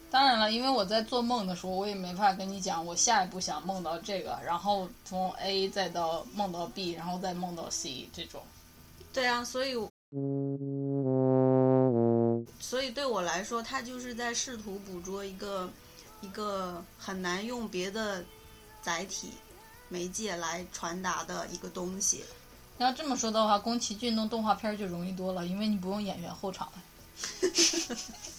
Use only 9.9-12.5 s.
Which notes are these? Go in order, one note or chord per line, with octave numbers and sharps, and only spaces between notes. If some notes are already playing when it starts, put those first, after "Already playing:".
C#3
C#3
C3
A#2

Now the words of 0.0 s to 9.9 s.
当然了，因为我在做梦的时候，我也没法跟你讲我下一步想梦到这个，然后从 A 再到梦到 B，然后再梦到 C 这种。对啊，所以